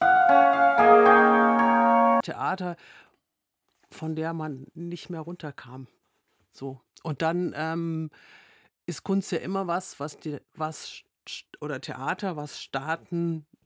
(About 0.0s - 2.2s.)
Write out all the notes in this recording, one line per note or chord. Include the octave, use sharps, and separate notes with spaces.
F5 F#5
C#4
F5
A#3 G#4 D#5
D#4 C#5 G5
C#5